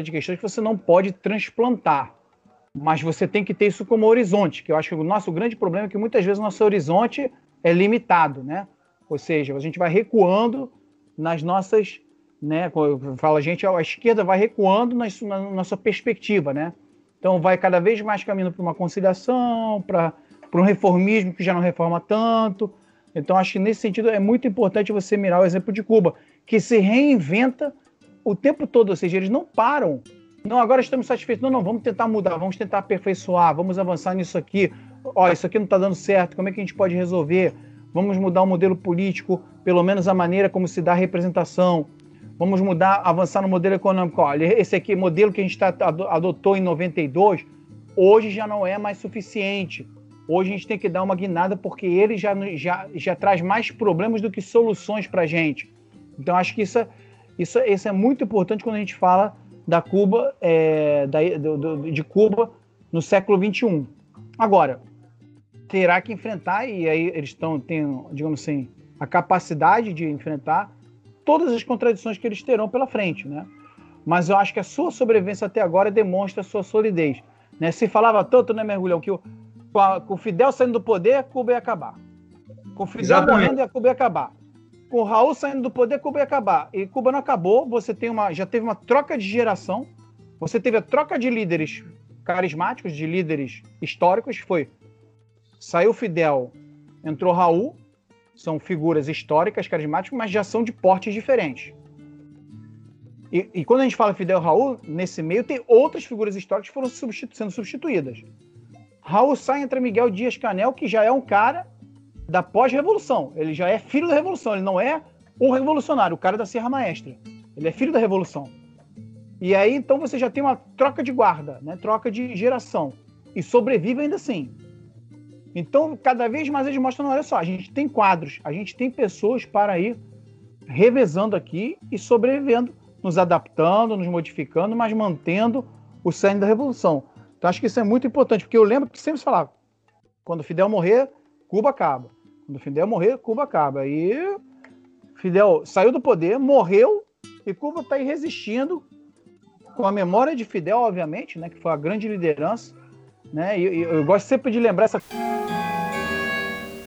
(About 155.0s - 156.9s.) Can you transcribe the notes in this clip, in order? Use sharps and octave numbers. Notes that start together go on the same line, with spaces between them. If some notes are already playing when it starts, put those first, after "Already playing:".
G#3 A#3 F#4 G#4 G5
G2 F3 A3 G#5
D#2 C#5 D6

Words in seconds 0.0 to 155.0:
de questões que você não pode transplantar. Mas você tem que ter isso como horizonte, que eu acho que o nosso grande problema é que muitas vezes o nosso horizonte é limitado, né? Ou seja, a gente vai recuando nas nossas, né? Fala a gente, a esquerda vai recuando na, na nossa perspectiva, né? Então vai cada vez mais caminhando para uma conciliação, para um reformismo que já não reforma tanto. Então acho que nesse sentido é muito importante você mirar o exemplo de Cuba, que se reinventa o tempo todo, ou seja, eles não param. Não, agora estamos satisfeitos. Não, não, vamos tentar mudar, vamos tentar aperfeiçoar, vamos avançar nisso aqui. ó, isso aqui não está dando certo, como é que a gente pode resolver? Vamos mudar o modelo político, pelo menos a maneira como se dá a representação. Vamos mudar, avançar no modelo econômico. Olha, esse aqui, modelo que a gente tá, adotou em 92, hoje já não é mais suficiente. Hoje a gente tem que dar uma guinada porque ele já, já, já traz mais problemas do que soluções para a gente. Então acho que isso, é, isso, isso é muito importante quando a gente fala da Cuba, é, da, do, do, de Cuba no século XXI. Agora, terá que enfrentar, e aí eles estão, têm, digamos assim, a capacidade de enfrentar todas as contradições que eles terão pela frente, né? Mas eu acho que a sua sobrevivência até agora demonstra a sua solidez. Né? Se falava tanto, né, Mergulhão, que o, com o Fidel saindo do poder, Cuba ia acabar. Com o Fidel Exatamente. morrendo, a Cuba ia acabar. Com o Raul saindo do poder, Cuba ia acabar. E Cuba não acabou, você tem uma, já teve uma troca de geração, você teve a troca de líderes carismáticos, de líderes históricos, foi saiu Fidel, entrou Raul, são figuras históricas, carismáticas, mas já são de portes diferentes. E, e, quando a gente fala Fidel Raul, nesse meio tem outras figuras históricas que foram substitu sendo substituídas. Raul sai entre Miguel Dias Canel, que já é um cara da pós-revolução. Ele já é filho da revolução, ele não é o revolucionário, o cara da Serra Maestra. Ele é filho da revolução. E aí, então, você já tem uma troca de guarda, né? troca de geração. E sobrevive ainda assim. Então, cada vez mais eles mostram, olha só, a gente tem quadros, a gente tem pessoas para ir revezando aqui e sobrevivendo, nos adaptando, nos modificando, mas mantendo o sangue da revolução. Então, acho que isso é muito importante, porque eu lembro que sempre se falava, quando Fidel morrer, Cuba acaba. Quando Fidel morrer, Cuba acaba. E Fidel saiu do poder, morreu, e Cuba está aí resistindo, com a memória de Fidel, obviamente, né, que foi a grande liderança, né? E, eu, eu gosto sempre de lembrar essa